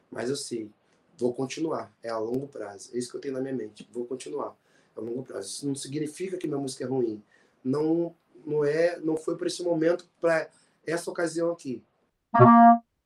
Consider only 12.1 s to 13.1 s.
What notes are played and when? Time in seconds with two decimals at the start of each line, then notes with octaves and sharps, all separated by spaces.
12.35 A#3
12.40 B2
12.45 A#3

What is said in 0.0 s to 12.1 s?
Mas eu sei, vou continuar. É a longo prazo. É isso que eu tenho na minha mente. Vou continuar. A longo prazo. Isso não significa que minha música é ruim. Não, não é, não foi por esse momento, para essa ocasião aqui.